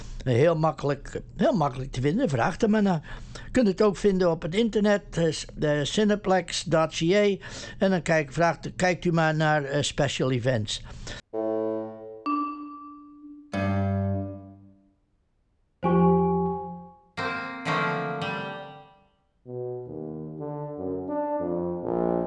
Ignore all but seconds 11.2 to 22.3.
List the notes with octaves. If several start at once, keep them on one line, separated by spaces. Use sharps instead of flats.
A2
D4
G2
E2 F3 G4 C5 G#5 C#6
A#3 C4
D3 E3 F3 A3 A#3
G3
B2
D#2
D3
F#2
D4
F2
A#1